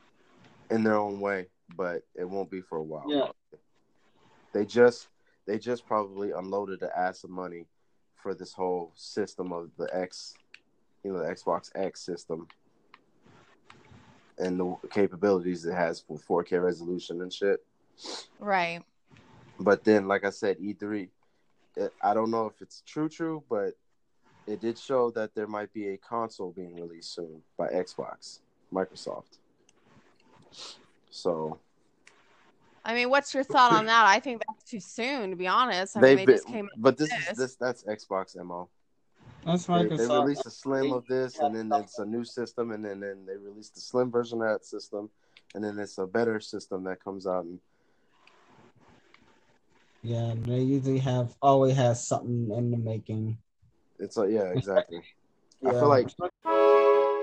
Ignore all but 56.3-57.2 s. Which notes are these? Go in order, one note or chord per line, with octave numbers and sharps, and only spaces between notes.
E4 G#4 C#5